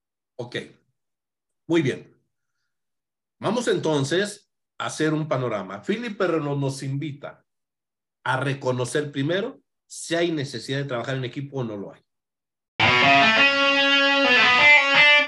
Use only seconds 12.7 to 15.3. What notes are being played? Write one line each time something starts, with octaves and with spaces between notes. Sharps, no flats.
A2
B2
C#3
A3
C#4
B3
A3
B3
D4
C#4
D4